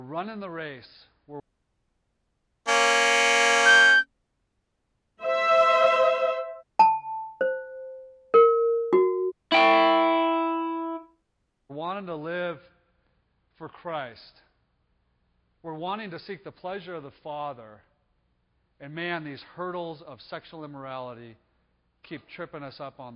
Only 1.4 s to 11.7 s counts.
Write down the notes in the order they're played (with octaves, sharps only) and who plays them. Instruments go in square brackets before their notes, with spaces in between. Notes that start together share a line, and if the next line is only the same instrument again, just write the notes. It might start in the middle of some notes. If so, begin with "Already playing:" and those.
[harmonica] A#3 C#4
[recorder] G6
[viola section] C5 E5
[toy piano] A5
C5
A#4
F#4
[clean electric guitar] E4 G5